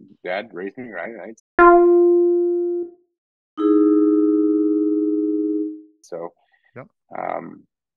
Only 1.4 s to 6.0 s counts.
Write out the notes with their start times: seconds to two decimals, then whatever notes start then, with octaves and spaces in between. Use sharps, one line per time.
1.59 F4
3.58 D#4 E4 G#4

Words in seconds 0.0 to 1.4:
Dad raised me right, right.